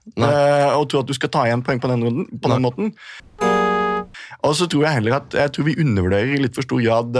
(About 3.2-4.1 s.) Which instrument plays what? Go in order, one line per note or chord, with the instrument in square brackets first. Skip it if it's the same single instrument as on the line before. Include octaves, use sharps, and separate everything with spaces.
[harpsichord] F#3 G3 A#3 [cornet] G#4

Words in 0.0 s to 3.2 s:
eh, og tro at du skal ta igjen poeng på den, runden, på den måten.